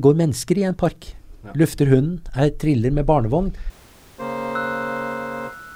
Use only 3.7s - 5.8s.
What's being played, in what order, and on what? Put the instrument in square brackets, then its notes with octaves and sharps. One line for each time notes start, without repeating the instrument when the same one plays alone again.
[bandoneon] C#3 A#3 C5
[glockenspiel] E6 F#6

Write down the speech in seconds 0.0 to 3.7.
går mennesker i en park. Ja. Lufter hunden, er triller med barnevogn.